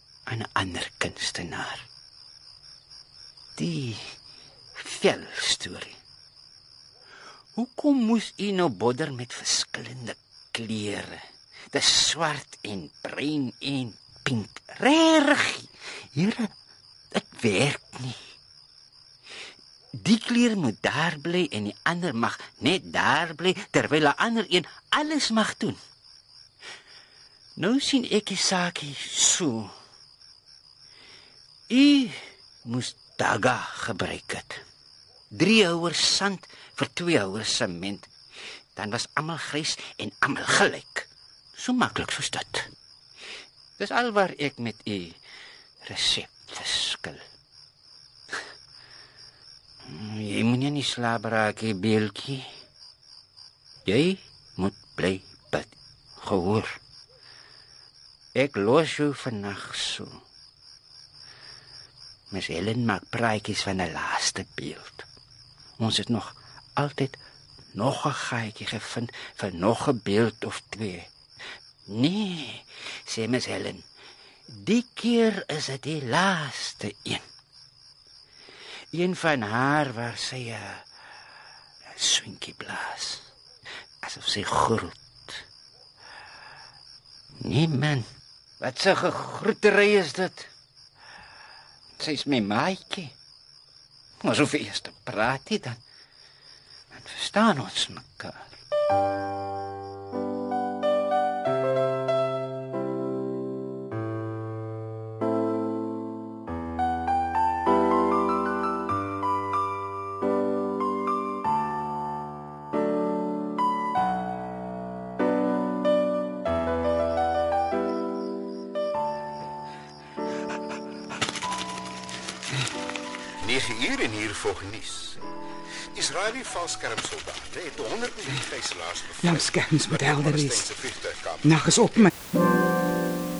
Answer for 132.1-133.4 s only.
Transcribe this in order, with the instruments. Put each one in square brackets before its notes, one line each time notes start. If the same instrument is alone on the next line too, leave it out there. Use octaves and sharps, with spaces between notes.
[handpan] F3 G3 B3 D4 C5 D5